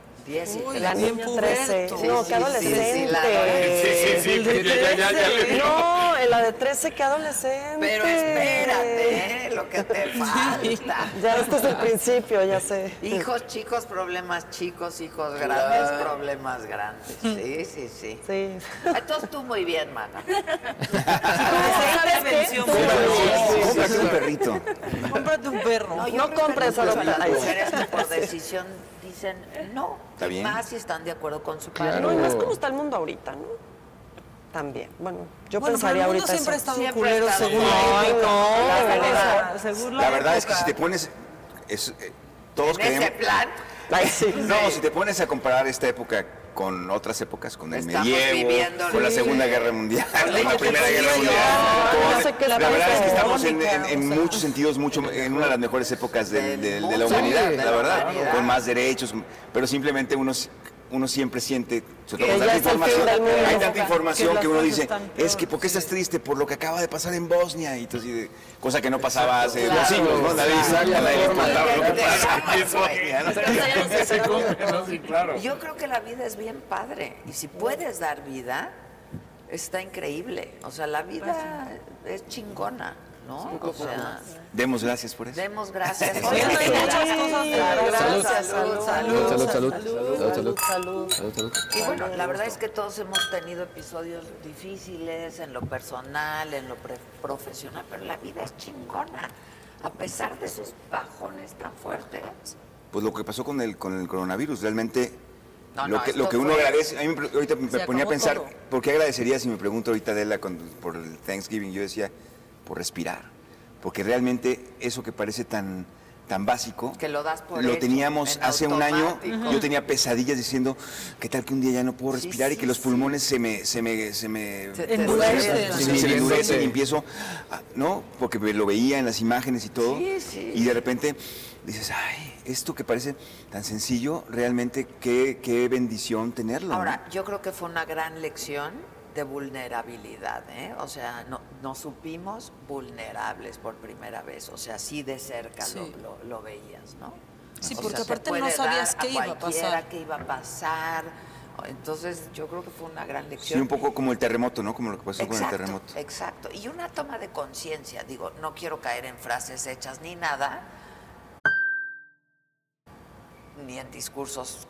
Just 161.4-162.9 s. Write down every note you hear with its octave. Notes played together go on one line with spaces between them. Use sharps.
G6